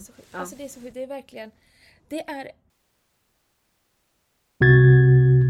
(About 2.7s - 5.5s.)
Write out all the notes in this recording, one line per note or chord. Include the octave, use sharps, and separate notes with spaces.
C2 C3 F#4 G#6 A6